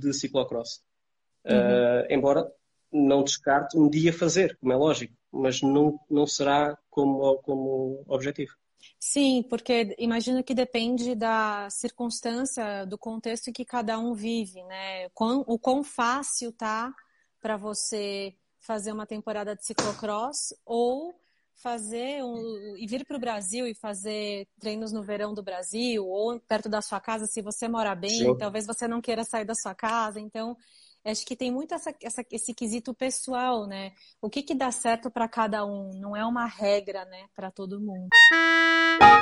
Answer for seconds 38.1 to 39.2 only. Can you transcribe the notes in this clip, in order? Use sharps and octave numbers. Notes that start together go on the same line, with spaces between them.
A#5
E4
A#4 G#5 D#6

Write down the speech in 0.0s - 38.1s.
de ciclocross. Uhum. Uh, embora não descarte um dia fazer, como é lógico, mas não, não será como, como objetivo. Sim, porque imagino que depende da circunstância, do contexto em que cada um vive, né? O quão, o quão fácil tá para você fazer uma temporada de ciclocross ou fazer um, e vir para o Brasil e fazer treinos no verão do Brasil ou perto da sua casa, se você mora bem, Sim. talvez você não queira sair da sua casa. Então, acho que tem muito essa, essa, esse quesito pessoal, né? O que, que dá certo para cada um? Não é uma regra, né, para todo mundo.